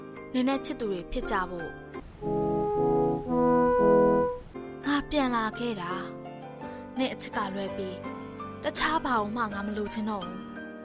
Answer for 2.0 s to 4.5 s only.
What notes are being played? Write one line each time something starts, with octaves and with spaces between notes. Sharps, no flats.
C#3 E3 G#3 G#4
C#3 E3 B3
E3 B3 B4
E3 G#3 B3